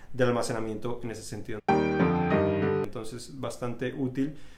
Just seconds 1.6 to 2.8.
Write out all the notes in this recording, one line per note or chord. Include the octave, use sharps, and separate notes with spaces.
D#2 D#3 G3 G5
F2 D3 F3
G2 D#3 G3 D#5
D3 G3